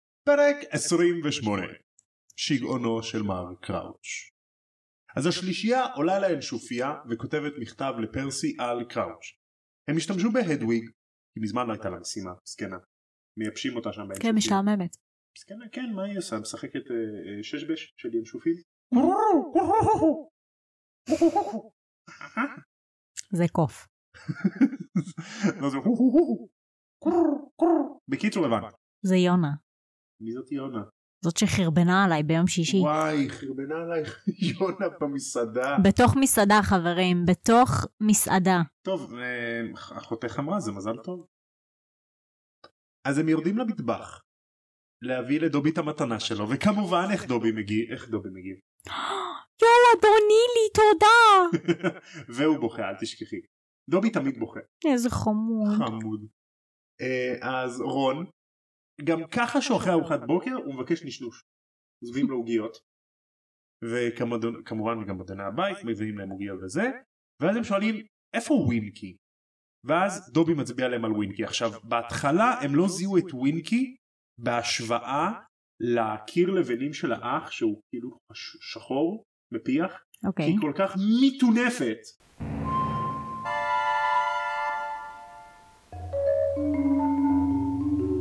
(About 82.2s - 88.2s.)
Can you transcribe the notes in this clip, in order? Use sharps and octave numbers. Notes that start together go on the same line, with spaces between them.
D#2 A2 C#3
C6
D5 F5 A5 B5
F2
C#5
D#5
D4
C#4
A5
C#4
F2
A2
D4
F#4